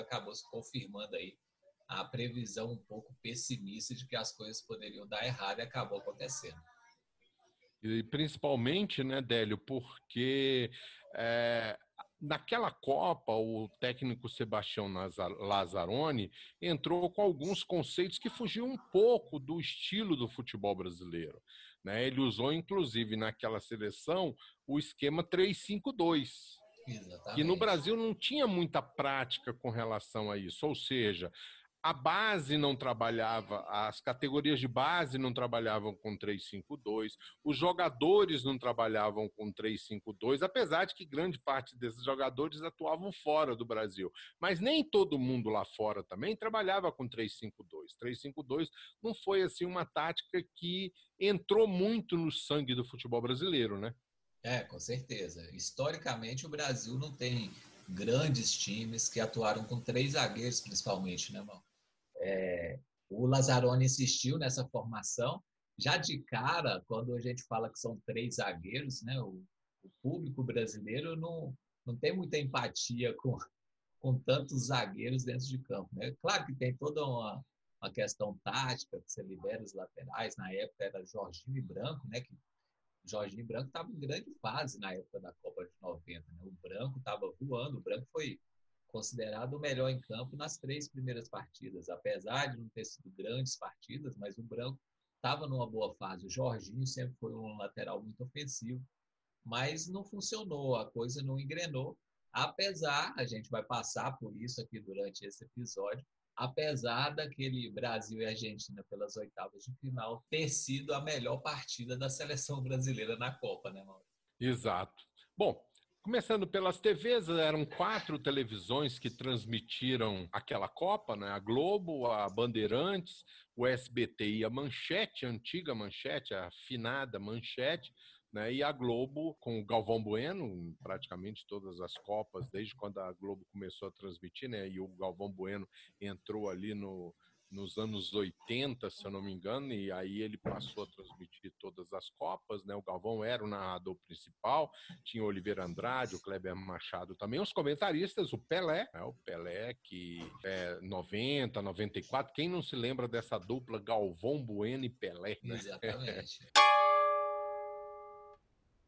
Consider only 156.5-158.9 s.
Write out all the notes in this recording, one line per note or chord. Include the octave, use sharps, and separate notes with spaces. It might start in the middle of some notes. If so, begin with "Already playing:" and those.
G#4 D5 C#6